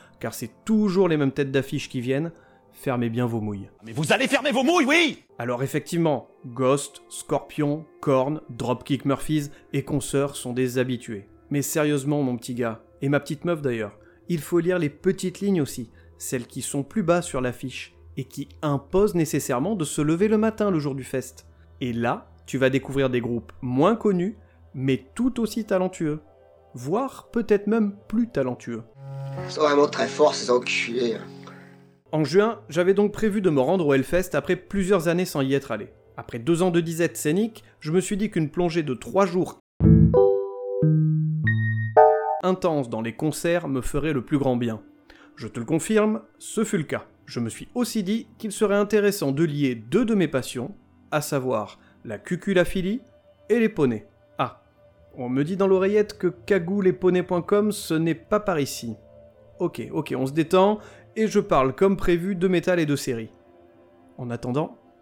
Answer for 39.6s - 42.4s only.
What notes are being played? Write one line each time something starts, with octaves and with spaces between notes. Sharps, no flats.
D2 G2 A#2 D#3 E3 A3
G4 B4
D#3
A2 A#6
A4 D#5 F#5 G5 A5